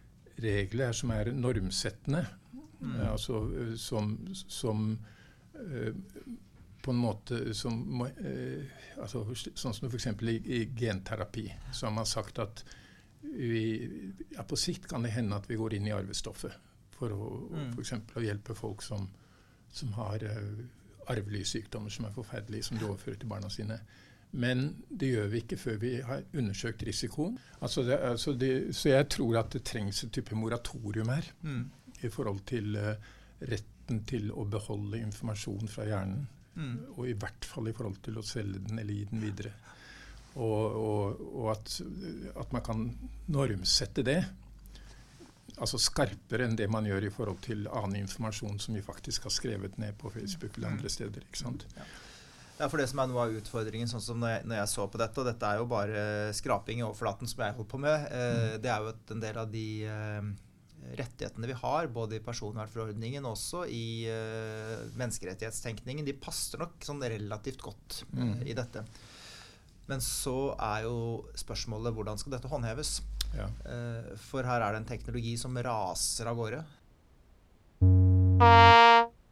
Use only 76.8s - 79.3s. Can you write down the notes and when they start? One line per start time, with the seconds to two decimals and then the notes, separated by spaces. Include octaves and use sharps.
77.81 F#2
78.41 A#3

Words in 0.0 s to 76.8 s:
regler som er normsettende. Mm. Altså som, som uh, på en måte som eh, altså, Sånn som f.eks. I, i genterapi, så har man sagt at vi, ja, på sikt kan det hende at vi går inn i arvestoffet for å, mm. for eksempel, å hjelpe folk som, som har uh, arvelige sykdommer som er forferdelige, som de overfører til barna sine. Men det gjør vi ikke før vi har undersøkt risikoen. Altså det, altså det, så jeg tror at det trengs et type moratorium her mm. i forhold til uh, retten til å beholde informasjon fra hjernen Mm. Og i hvert fall i forhold til å selge den eller gi den videre. Og, og, og at, at, man kan normsette det. Altså skarpere enn det man gjør i forhold til annen informasjon som vi faktisk har skrevet ned på Facebook eller andre mm. steder. ikke sant? Ja. Ja, for det som er noe av utfordringen, sånn som når jeg, når jeg, så på dette, og dette er jo bare skraping i overflaten som jeg holdt på med, eh, mm. det er jo at en del av de eh, rettighetene vi har, både i personvernforordningen og også i uh, menneskerettighetstenkningen, de passer nok sånn relativt godt mm. i dette. Men så er jo spørsmålet hvordan skal dette håndheves? Ja. Uh, for her er det en teknologi som raser av gårde